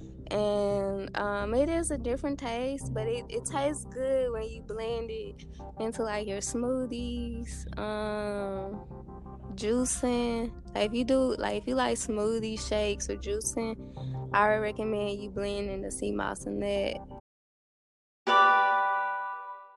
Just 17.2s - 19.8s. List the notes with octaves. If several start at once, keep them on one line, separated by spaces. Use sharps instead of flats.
G4 B4 D5 D6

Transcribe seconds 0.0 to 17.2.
And um, it is a different taste, but it, it tastes good when you blend it into like your smoothies, um, juicing. Like if you do like if you like smoothie shakes or juicing, I would recommend you blending the sea moss in that